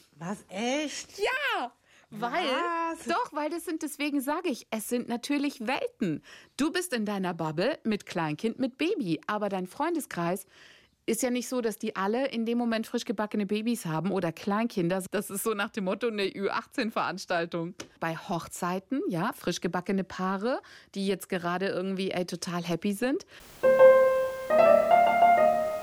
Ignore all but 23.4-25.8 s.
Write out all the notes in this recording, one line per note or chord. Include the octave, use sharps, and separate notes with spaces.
C5
C5
D#5
E5
D5
D#5
F5
F5
F5
D#5